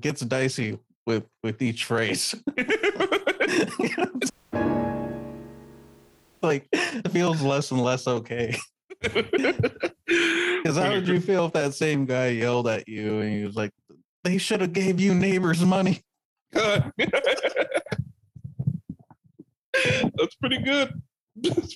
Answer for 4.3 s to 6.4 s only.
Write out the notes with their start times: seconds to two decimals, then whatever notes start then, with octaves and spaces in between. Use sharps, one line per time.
4.52 C#2 A#2 E3 D4 C#5 G#5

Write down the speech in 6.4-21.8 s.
like it feels less and less okay. Because how would you feel if that same guy yelled at you and he was like, "They should have gave you neighbors money." That's pretty good. That's